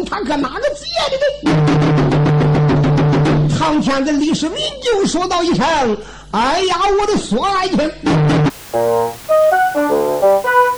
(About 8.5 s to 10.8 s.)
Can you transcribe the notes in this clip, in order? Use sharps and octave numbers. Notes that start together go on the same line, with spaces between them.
A#2
D#5
F#5
D4
D2
G3
B4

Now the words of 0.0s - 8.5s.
他搁哪个接的呢？唐天子李世民就说到一声：“哎呀，我的苏爱卿，